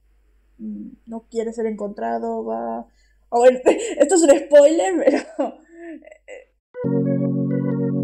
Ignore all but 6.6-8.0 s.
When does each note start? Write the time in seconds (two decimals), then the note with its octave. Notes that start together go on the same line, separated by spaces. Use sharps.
6.74 B4
6.84 C#3 F#3 A#3 C#4 A#4
7.05 C#5
7.51 B4
7.72 A#4